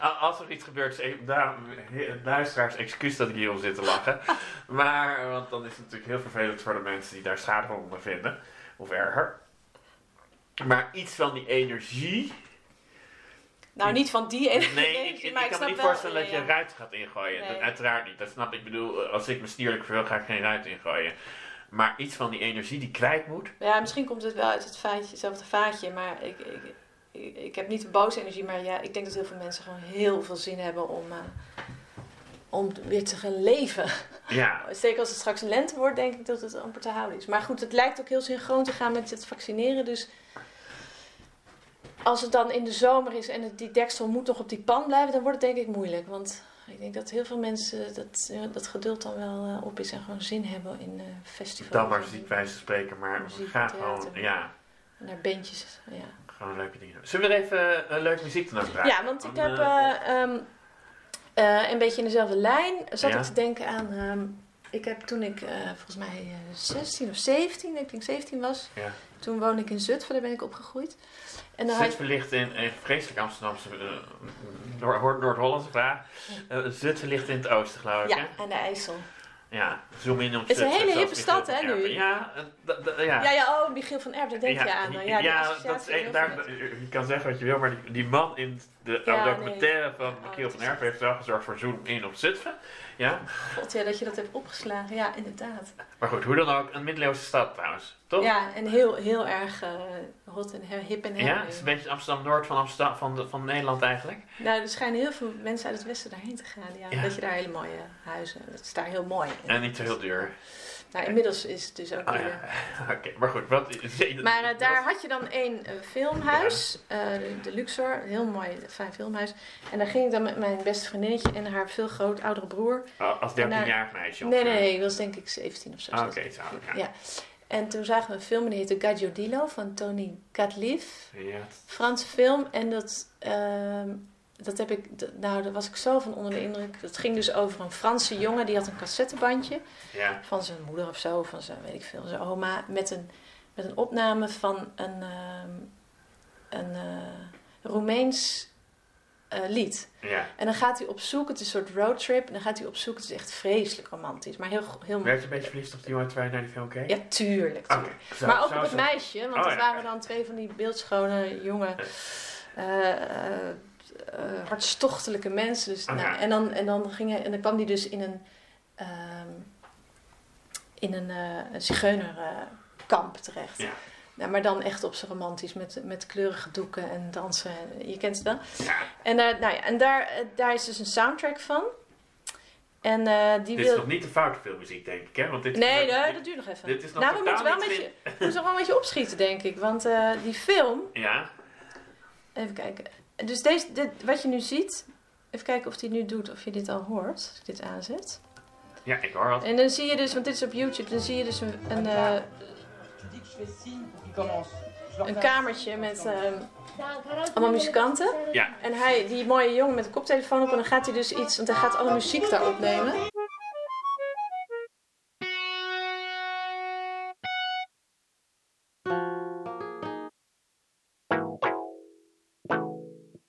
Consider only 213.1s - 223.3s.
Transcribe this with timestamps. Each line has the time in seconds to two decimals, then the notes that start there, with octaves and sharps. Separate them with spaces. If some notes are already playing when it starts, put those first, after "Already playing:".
213.15 G#4
213.27 D6
213.39 G#5
213.52 D5
213.67 C6
213.82 C#6
213.98 C#5
214.15 G#5
214.29 F#5
214.48 A#4
215.22 F#4
217.24 F#5
218.86 F3 F#4
219.46 A#3
219.60 G#4
219.82 D#4 G#4
221.11 G#2 E3 A#3 F#4
221.42 E4 F#4 G#4 A#4 C5 C#5
222.50 C#3 E3 A3 F#4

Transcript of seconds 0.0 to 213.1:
Als er iets gebeurt, daar, luisteraars, excuus dat ik hierom zit te lachen. Maar, want dan is het natuurlijk heel vervelend voor de mensen die daar schade van ondervinden. Of erger. Maar iets van die energie. Nou, niet van die ene. Nee, ik, ik, maar kan me niet wel- voorstellen dat je ja. ruit gaat ingooien. Nee. Dat, uiteraard niet. Dat snap ik. Ik bedoel, als ik me stierlijk wil, ga ik geen ruit ingooien. Maar iets van die energie die kwijt moet. Ja, misschien komt het wel uit het vaatje, hetzelfde vaatje, maar ik, ik, ik, ik heb niet de boze energie, maar ja, ik denk dat heel veel mensen gewoon heel veel zin hebben om, eh, om weer te gaan leven. Ja, Zeker als het straks lente wordt, denk ik dat het amper te houden is. Maar goed, het lijkt ook heel synchroon te gaan met het vaccineren, dus als het dan in de zomer is en het, die deksel moet nog op die pan blijven, dan wordt het denk ik moeilijk. Want ik denk dat heel veel mensen dat, eh, dat geduld dan wel eh, op is en gewoon zin hebben in eh festivals. dan maar ziek wijze te spreken. Maar we Muziek, gaan gewoon, ja, En naar bandjes, ja. gewoon leuke dingen doen. Zullen we er even een leuke muziek dan draaien? Ja, want ik heb eh, eh, ehm, eh, een beetje in dezelfde lijn. Zat Ja. ik te denken aan. ehm, ik heb toen ik eh, volgens mij eh, 16 of 17, ik denk 17 was. Ja. Toen woonde ik in Zutphen, daar ben ik opgegroeid. En dan ligt in een vreselijk Amsterdamse, eh, Noord- Noord- Noord-Hollandse vraag. Eh, Zutphen ligt in het oosten, geloof ik, ja, hè? aan de IJssel. Ja, zoom in op Het is een hele hippe stad, hè, nu? Ja, eh, ja. Ja, ja, oh, Michiel van Erp, daar denk je aan. Ja, dat is daar, je kan zeggen wat je wil, maar die, die man in de Ja, oude nee. documentaire van Oh, Michiel van Erpen heeft wel gezorgd voor zoom in op Zutphen. Ja, God, ja, dat je dat hebt opgeslagen. Ja, inderdaad. maar goed, hoe dan ook, een middeleeuwse stad trouwens, toch? Ja, en heel, heel erg eh, hot en hip en Ja, hip. het is een beetje Amsterdam-Noord van, Amsterdam, van, de- van Nederland eigenlijk. Nou, er schijnen heel veel mensen uit het westen daarheen te gaan. Ja, Ja. Dat je daar hele mooie huizen. Het is daar heel mooi. En niet zo heel duur. Nou, inmiddels is het dus ook Oh, weer. ja. Oké, maar goed, wat... Maar eh, daar had je dan één eh, filmhuis, eh, de, de Luxor, een heel mooi, fijn filmhuis. En daar ging ik dan met mijn beste vriendinnetje en haar veel groot oudere broer. Oh, Als 13-jarig meisje? Nee, nee, nee, ik was denk ik 17 of zo. Ah, Oké, zo. Ja. Ja. En toen zagen we een film die heette Gagliardino van Tony Gatliff. Ja. Franse film. En dat, ehm, dat heb ik, dat- nou daar was ik zo van onder de indruk. Dat ging dus over een Franse jongen die had een cassettebandje ja. van zijn moeder of zo, van zijn, weet ik veel, zijn oma, met een, met een opname van een, ehm, een eh, Roemeens eh, lied. ja. En dan gaat hij op zoek, het is een soort roadtrip, en dan gaat hij op zoek, het is echt vreselijk romantisch, maar heel, heel Werd je een beetje verliefd op die jongen terwijl je naar die film keek? Ja, tuurlijk. Zo- maar ook zo op het meisje, want Oh, het ja. waren dan twee van die beeldschone, jonge, eh, eh, eh, hartstochtelijke mensen. Dus, Oh, nou, en, dan, en, dan ging hij, en dan kwam hij dus in een, ehm, in een, eh een zigeunerkamp terecht. Ja. Nou, maar dan echt op zijn romantisch, met, met kleurige doeken en dansen. Je kent het wel. Ja, En, daar nou ja, en daar, eh, daar is dus een soundtrack van. En eh, die dit wil... is nog niet de foute filmmuziek, denk ik, hè? Want dit Nee, nee, dat duurt nog even. Dit is nog nou, we moeten wel met je, we moeten wel een beetje opschieten, denk ik. Want eh, die film, Ja, even kijken. Dus deze, dit, wat je nu ziet, even kijken of die nu doet, of je dit al hoort, als ik dit aanzet. ja, ik hoor wat. En dan zie je dus, want dit is op YouTube, dan zie je dus een, een, leur een kamertje met ehm, allemaal muzikanten. Ja. En hij, die mooie jongen met een koptelefoon op, en dan gaat hij dus iets, want hij gaat alle muziek daar opnemen.